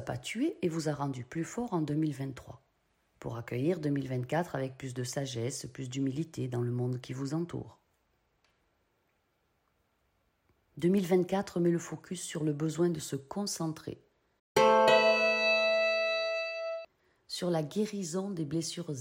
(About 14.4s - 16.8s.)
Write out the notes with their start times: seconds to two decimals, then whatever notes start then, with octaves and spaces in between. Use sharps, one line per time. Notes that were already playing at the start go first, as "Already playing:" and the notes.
14.56 A3 C5
14.88 B4 E5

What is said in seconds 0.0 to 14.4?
pas tué et vous a rendu plus fort en 2023 pour accueillir 2024 avec plus de sagesse, plus d'humilité dans le monde qui vous entoure 2024 met le focus sur le besoin de se concentrer